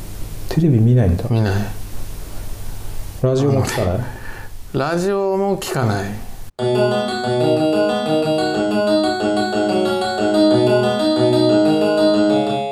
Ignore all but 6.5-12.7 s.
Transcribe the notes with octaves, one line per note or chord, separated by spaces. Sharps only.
B2
G#3
B3
F#4
B2
D#3
D#3
G#3
B3
D#3
D#3
F#4
G#2
G#3
D#4
F#4
G#2
F#4
G#2
F#3
C#4
F#4
G#2
D#4
B2
G#3
B3
D#4
B2
D#4
G#2
D#3
G#3
D#4
G#2
C#3
C#3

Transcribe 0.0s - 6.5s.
テレビ見ないんだ。見ない。ラジオも聞かない？ラジオも聞かない。